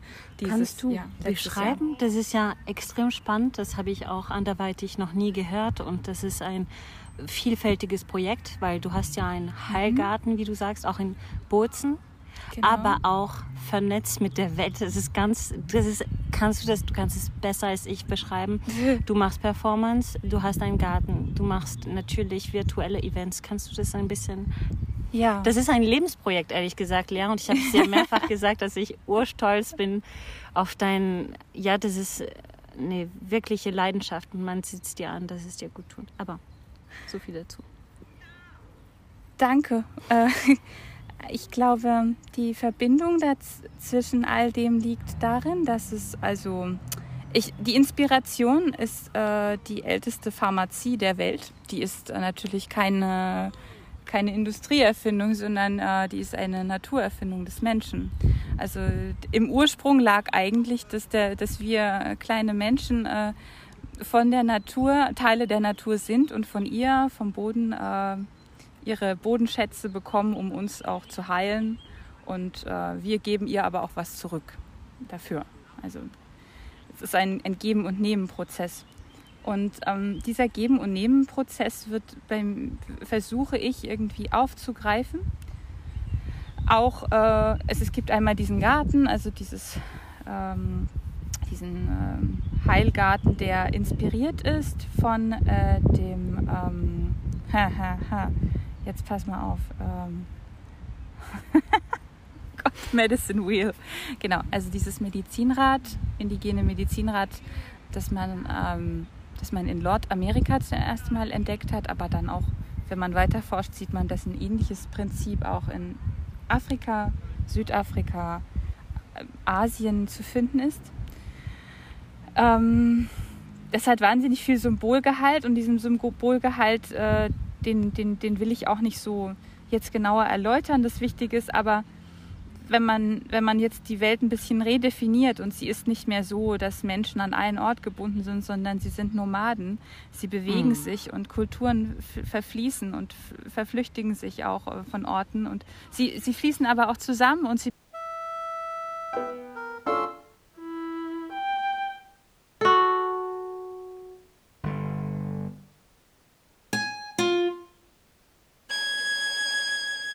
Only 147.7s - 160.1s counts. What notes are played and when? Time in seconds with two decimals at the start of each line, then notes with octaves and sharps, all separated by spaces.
147.94 E5
149.13 B3 G5
149.56 A#4
149.86 C#4 D4 F4 A4 C6 E6
150.59 E4
151.33 G5
152.61 F#4 A4
154.63 G1 D3
156.73 G#5
157.18 F4
158.69 G#6